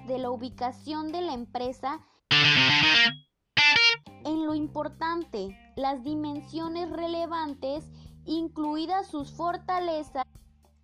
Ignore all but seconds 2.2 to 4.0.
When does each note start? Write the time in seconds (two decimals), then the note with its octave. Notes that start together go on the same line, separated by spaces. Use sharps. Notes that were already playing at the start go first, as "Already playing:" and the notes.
2.32 D3
2.44 D3
2.57 C3
2.70 D3
2.83 D#3
2.95 A#3
3.58 D4
3.76 A#4